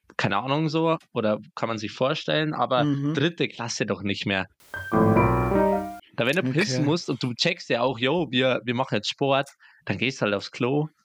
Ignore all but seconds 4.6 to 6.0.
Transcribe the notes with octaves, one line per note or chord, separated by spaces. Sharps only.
G6
G#1 A2 F3 D6
B1 C4 F4 A#4 B5 D7
G3 D#4
F5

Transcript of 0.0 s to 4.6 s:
keine Ahnung so, oder kann man sich vorstellen, aber Mhm. dritte Klasse doch nicht mehr.